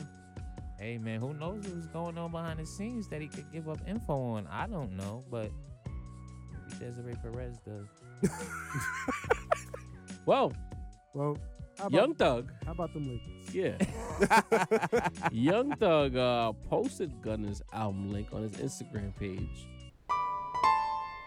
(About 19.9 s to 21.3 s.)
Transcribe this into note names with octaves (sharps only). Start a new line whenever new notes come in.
B5 D6
B5
A5 C6